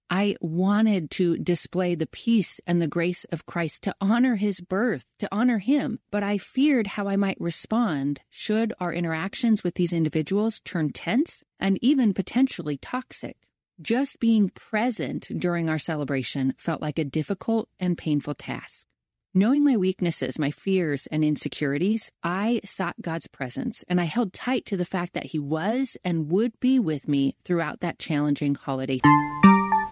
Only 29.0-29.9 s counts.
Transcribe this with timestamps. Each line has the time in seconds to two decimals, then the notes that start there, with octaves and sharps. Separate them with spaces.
29.04 D3 A5 C6
29.43 G3 A#5 D6
29.72 A5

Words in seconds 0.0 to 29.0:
I wanted to display the peace and the grace of Christ to honor his birth, to honor him, but I feared how I might respond should our interactions with these individuals turn tense and even potentially toxic. Just being present during our celebration felt like a difficult and painful task. Knowing my weaknesses, my fears, and insecurities, I sought God's presence and I held tight to the fact that He was and would be with me throughout that challenging holiday